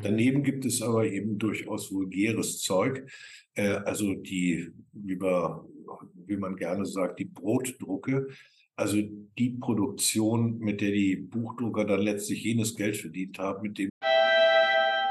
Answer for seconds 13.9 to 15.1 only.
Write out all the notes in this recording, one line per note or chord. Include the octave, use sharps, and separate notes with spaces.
E5 G5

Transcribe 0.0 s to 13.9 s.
Daneben gibt es aber eben durchaus vulgäres Zeug, äh, also die, wie man, wie man gerne sagt, die Brotdrucke. Also die Produktion, mit der die Buchdrucker dann letztlich jenes Geld verdient haben, mit dem